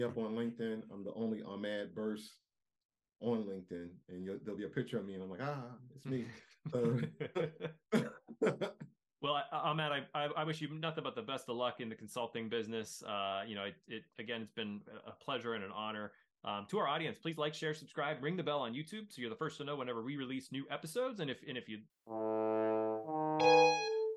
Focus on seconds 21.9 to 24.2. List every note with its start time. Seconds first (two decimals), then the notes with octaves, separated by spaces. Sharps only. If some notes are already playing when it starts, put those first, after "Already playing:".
22.10 A2
23.06 D#3
23.40 B4 G#5
23.78 A4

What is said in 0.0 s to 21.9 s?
up on LinkedIn. I'm the only Ahmad Burse on LinkedIn, and you'll, there'll be a picture of me, and I'm like, ah, it's me. So- well, Ahmad, I, I I wish you nothing but the best of luck in the consulting business. Uh, you know, it, it again, it's been a pleasure and an honor. Um, to our audience, please like, share, subscribe, ring the bell on YouTube so you're the first to know whenever we release new episodes. And if and if you'd